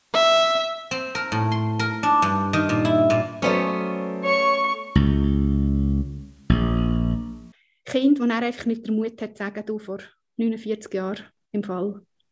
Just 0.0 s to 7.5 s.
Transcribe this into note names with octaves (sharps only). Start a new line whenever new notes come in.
E5
C4
A#4
A2
C6
A#4
D4
G2
D#3
A#2
E4
A#2
F#3 A3 B3 C#4 C5 D5
C#5 C#6
C#2
A#1